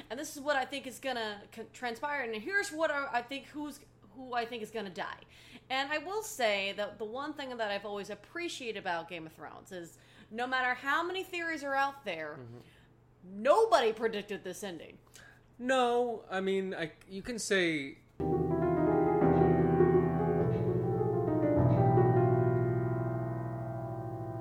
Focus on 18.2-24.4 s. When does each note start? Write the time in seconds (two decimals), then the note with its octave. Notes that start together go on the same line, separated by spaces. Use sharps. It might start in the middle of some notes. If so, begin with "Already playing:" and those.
Already playing: E2 C3 D#3 G4
18.32 F#4
18.51 E4
18.62 F4
18.77 D#4
18.87 G#4
18.92 G4
19.06 G#4
19.21 E2 C3 D#3 G4
19.41 F#4
19.60 G4
19.80 F#4
19.94 F#4
20.00 G4
20.19 G#4
20.39 B1 A2 F3 A4
20.54 G#4
20.68 F#4
20.83 G4
20.91 A4
20.98 G#4
21.13 F4
21.27 D#4
21.42 D4
21.57 B1 A2 E3
21.77 G4
21.97 F#4
22.16 F4